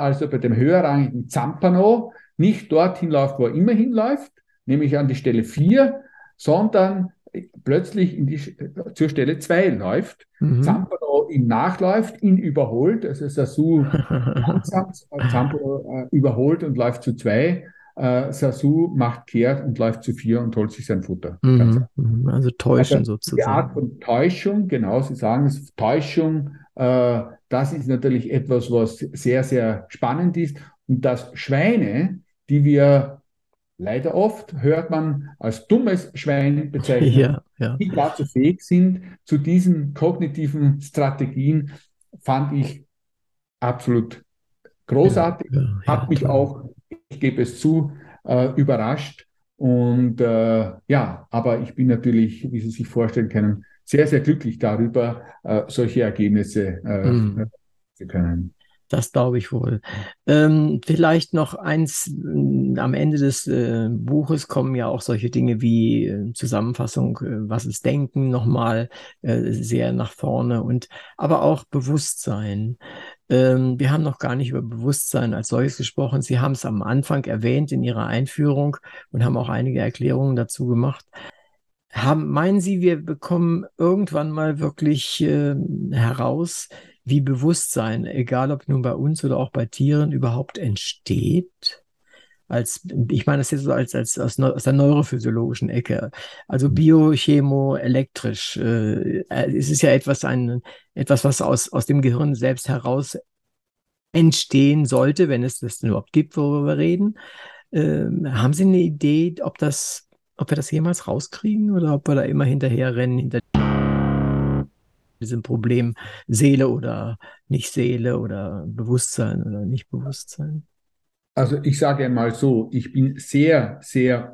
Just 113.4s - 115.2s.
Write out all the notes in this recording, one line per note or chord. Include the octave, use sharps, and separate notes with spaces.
C#2 G#2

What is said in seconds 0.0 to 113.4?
also bei dem höherrangigen Zampano nicht dorthin läuft, wo er immer hinläuft, nämlich an die Stelle 4, sondern plötzlich in die, zur Stelle 2 läuft. Mhm. Zampano ihn nachläuft, ihn überholt, also Sasu langsam Zampano äh, überholt und läuft zu 2. Äh, Sasu macht kehrt und läuft zu 4 und holt sich sein Futter. Mhm. mhm. Also täuschen also, sozusagen. Die Art von Täuschung, genau, Sie sagen es, Täuschung, äh, das ist natürlich etwas, was sehr, sehr spannend ist. Und dass Schweine, die wir leider oft hört man als dummes Schwein bezeichnet, ja, ja. die dazu fähig sind, zu diesen kognitiven Strategien, fand ich absolut großartig, ja, hat mich auch, ich gebe es zu, äh, überrascht. Und äh, ja, aber ich bin natürlich, wie Sie sich vorstellen können, sehr, sehr glücklich darüber, äh, solche Ergebnisse äh, mhm. zu können. Das glaube ich wohl. Ähm, vielleicht noch eins, äh, am Ende des äh, Buches kommen ja auch solche Dinge wie äh, Zusammenfassung, äh, was ist Denken nochmal äh, sehr nach vorne und aber auch Bewusstsein. Ähm, wir haben noch gar nicht über Bewusstsein als solches gesprochen. Sie haben es am Anfang erwähnt in Ihrer Einführung und haben auch einige Erklärungen dazu gemacht. Haben, meinen Sie, wir bekommen irgendwann mal wirklich äh, heraus, wie Bewusstsein, egal ob nun bei uns oder auch bei Tieren, überhaupt entsteht? Als, ich meine das jetzt so als, als aus, aus der neurophysiologischen Ecke. Also mhm. biochemo, elektrisch. Äh, äh, es ist ja etwas, ein, etwas, was aus, aus dem Gehirn selbst heraus entstehen sollte, wenn es das überhaupt gibt, worüber wir reden. Äh, haben Sie eine Idee, ob das ob wir das jemals rauskriegen oder ob wir da immer hinterher rennen, hinter